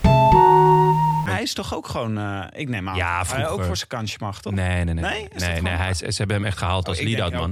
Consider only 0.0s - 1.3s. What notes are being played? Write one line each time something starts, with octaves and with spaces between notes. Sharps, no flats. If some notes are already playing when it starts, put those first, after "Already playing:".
C3 G#3 E5 A5
D#3 F#4 A#5